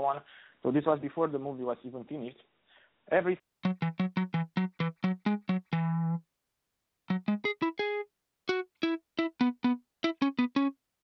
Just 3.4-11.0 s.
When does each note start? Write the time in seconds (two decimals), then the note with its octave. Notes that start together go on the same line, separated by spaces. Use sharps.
3.65 F#3
3.82 E3
4.00 F#3
4.17 F#3
4.34 E3
4.57 F#3
4.80 E3
5.04 F#3
5.26 G#3
5.49 F#3
5.73 E3
7.10 F#3
7.28 G#3
7.45 G#4
7.62 E4
7.79 G#4
8.49 F#4
8.83 E4
9.19 E4
9.41 B3
9.64 B3
10.04 E4
10.22 C#4
10.39 B3
10.56 C#4